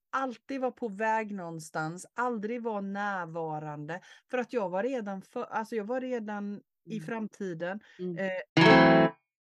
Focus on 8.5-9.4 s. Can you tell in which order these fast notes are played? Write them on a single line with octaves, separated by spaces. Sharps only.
E3 F#3 A3 C4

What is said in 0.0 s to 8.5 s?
alltid vara på väg någonstans, aldrig vara närvarande. För att jag var redan, för, alltså jag var redan i mm. framtiden mm. eh,